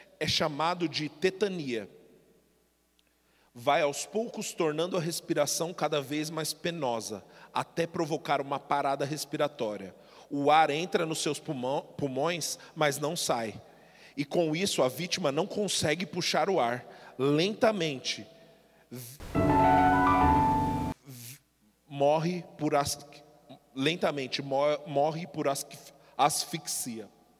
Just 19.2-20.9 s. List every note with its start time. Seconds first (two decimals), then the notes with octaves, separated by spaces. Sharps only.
19.35 F#1 F#2 D3 E5
19.49 A5
19.59 E5
19.64 F#5
19.78 F#5
19.92 B5
20.07 D6
20.14 F#5
20.21 F#1 E2 D3 A5